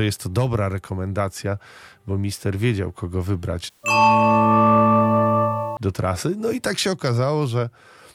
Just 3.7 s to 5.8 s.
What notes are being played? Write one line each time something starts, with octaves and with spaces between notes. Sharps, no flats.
A2 D5 A5 C#6 E7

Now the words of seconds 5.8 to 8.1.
do trasy. No i tak się okazało, że